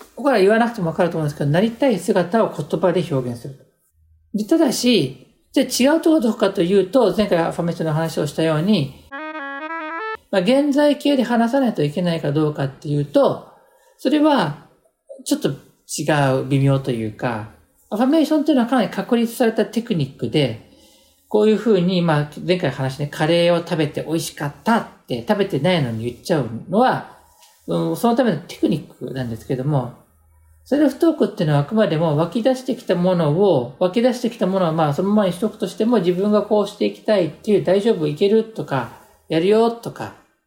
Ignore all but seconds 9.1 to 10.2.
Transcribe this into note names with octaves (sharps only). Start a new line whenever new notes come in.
C#4
D#4
D#4
C#4
D#4
E4
D#4
E4
A4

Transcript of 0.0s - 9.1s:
こから言わなくてもわかると思うんですけど、なりたい姿を言葉で表現する。でただし、じゃあ違うところどこかというと、前回アファメーションの話をしたように、